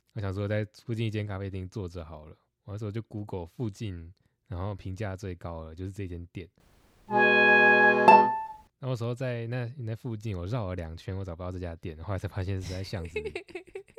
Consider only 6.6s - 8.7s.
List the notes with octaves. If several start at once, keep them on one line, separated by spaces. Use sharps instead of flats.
B2 G#3 G#5
A5